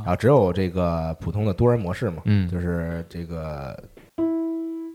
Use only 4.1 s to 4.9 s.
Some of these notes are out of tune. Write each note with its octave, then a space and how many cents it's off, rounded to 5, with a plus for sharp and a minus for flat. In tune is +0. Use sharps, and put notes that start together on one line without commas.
E4 -10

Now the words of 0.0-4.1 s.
然后只有这个普通的多人模式嘛，嗯。就是这个